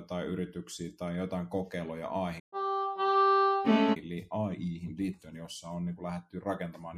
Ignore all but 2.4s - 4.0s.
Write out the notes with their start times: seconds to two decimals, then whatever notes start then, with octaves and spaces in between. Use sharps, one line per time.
2.54 G4
2.98 G4
3.65 G#3 A3 C#4